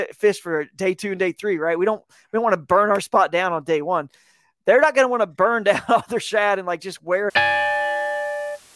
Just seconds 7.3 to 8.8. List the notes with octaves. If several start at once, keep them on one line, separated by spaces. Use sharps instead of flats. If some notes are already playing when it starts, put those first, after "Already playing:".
D5 G#5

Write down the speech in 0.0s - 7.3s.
fish for day two and day three, right? We don't we don't want to burn our spot down on day one. They're not going to want to burn down all their shad and like just wear